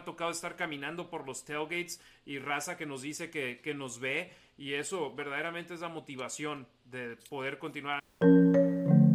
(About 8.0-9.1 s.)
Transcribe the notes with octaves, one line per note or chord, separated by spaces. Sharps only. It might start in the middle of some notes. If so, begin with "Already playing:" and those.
F3 C#4 A#4
C#5
D3 F3 A3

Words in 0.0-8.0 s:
ha tocado estar caminando por los tailgates y raza que nos dice que, que nos ve y eso verdaderamente es la motivación de poder continuar